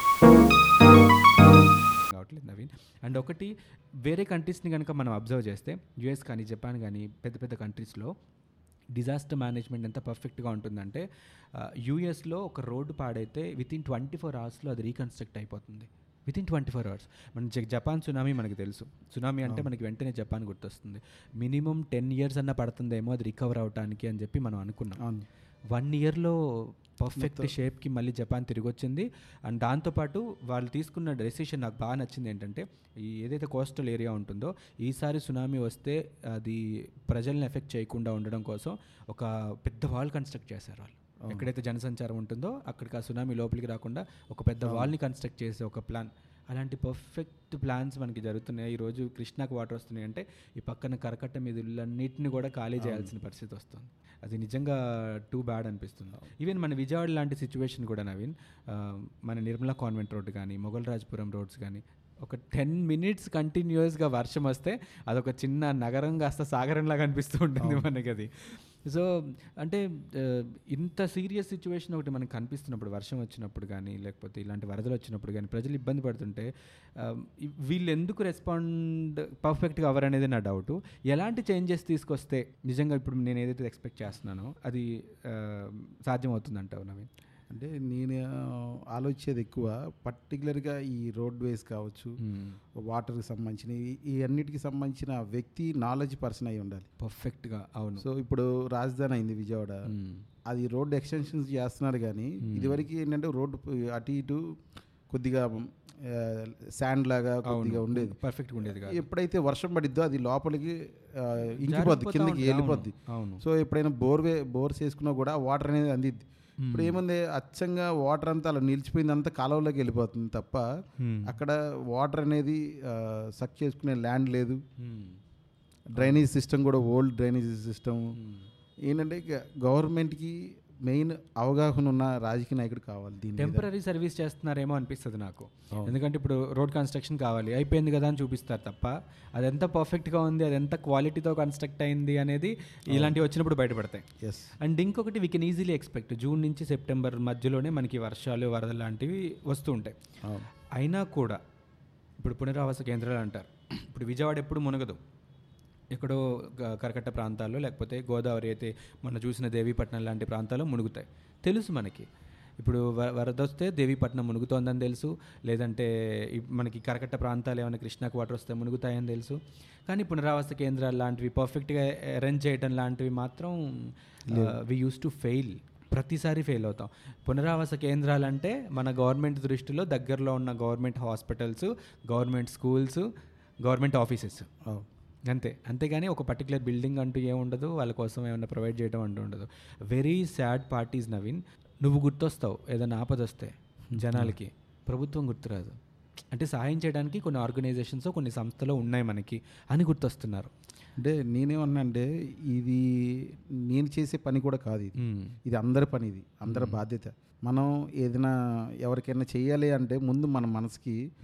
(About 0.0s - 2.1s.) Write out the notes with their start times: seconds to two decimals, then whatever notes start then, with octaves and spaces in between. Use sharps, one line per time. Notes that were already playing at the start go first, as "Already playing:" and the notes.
Already playing: C#6
0.22 C#2 C#3 E3 A#3
0.50 D#6
0.80 G2 D#3 A#3 D#6
0.94 C#6
1.09 B5
1.24 C#6
1.38 G2 D#3 A#3 D#6
1.53 D#6